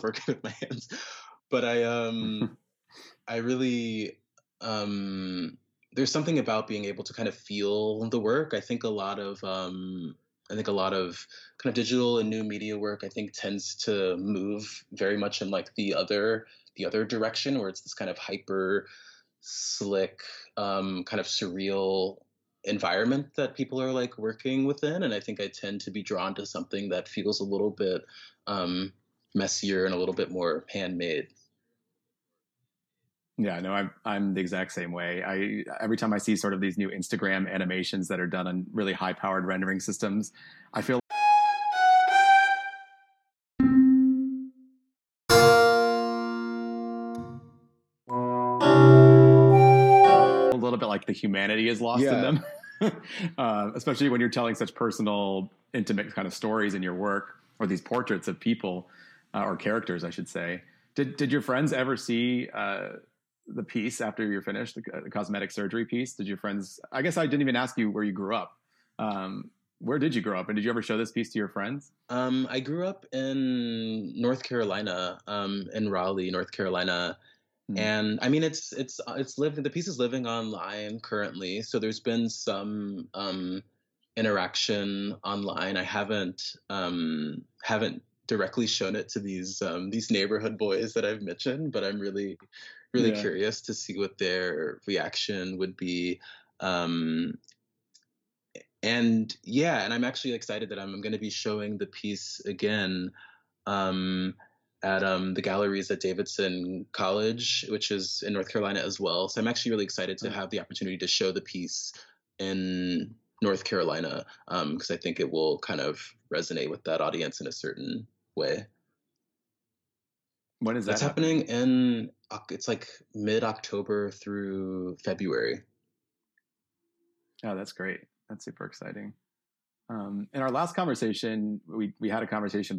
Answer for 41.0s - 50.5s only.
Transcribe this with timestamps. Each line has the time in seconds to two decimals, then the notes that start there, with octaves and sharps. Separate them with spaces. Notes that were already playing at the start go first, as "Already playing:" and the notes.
41.12 G#5
41.73 F#5
42.09 G5
43.60 C4
45.30 A#3 F4
48.10 B2 B5
48.61 C3 C#4 D4 E4 G4 C#5
49.51 G5
50.04 G3 C#4 F4 F#4 C5